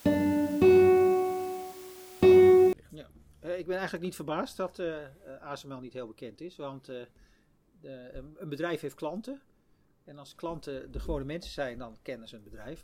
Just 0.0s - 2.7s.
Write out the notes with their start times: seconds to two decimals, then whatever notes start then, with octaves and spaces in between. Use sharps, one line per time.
0.06 D4
0.62 F#4
2.22 F#4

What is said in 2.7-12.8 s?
lichten. Ja. Uh, ik ben eigenlijk niet verbaasd dat uh, ASML niet heel bekend is. Want de, een bedrijf heeft klanten. En als klanten de gewone mensen zijn, dan kennen ze een bedrijf.